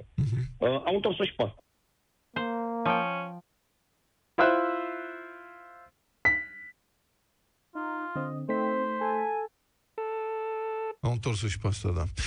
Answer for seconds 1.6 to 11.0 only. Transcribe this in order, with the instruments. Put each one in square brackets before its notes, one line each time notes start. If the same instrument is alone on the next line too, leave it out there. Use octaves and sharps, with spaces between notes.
[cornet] A#3 [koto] C5
[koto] F3 G5 [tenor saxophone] C#4
[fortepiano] E4 F4 C5 E5 E6 F#6
[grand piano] B6
[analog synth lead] D#4 [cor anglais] F4
[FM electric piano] D3 C4 [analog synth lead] D#5
[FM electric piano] A3 D#4 B6 [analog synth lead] C4 [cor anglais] C5
[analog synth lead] A4 [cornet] G#5
[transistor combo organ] A4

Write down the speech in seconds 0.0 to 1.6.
Uh-huh. Uh, au întors-o și pe asta.